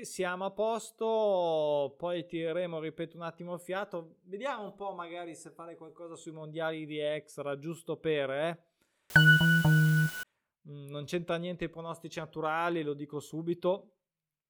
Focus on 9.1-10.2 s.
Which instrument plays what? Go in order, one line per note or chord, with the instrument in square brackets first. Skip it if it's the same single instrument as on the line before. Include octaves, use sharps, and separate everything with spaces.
[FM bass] D#3 [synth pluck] F#6
[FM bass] E3
D#3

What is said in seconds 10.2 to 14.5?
Mm, non c'entra niente i pronostici naturali, lo dico subito.